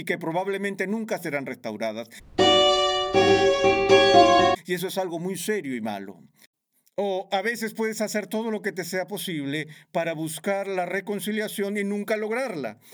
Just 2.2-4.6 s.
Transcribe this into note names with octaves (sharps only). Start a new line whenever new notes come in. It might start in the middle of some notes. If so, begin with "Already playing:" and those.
F#4 D5
G4 C#5
F#4
G4
G4
G4 C#5
F4
F#4